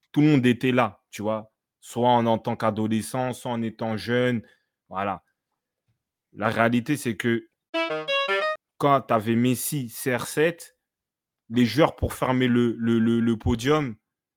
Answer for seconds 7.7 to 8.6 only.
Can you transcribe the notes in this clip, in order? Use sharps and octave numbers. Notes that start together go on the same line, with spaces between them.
E4
D#3
C#5
G3
D#5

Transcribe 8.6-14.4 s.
quand tu avais Messi, CR7, les joueurs pour fermer le, podium,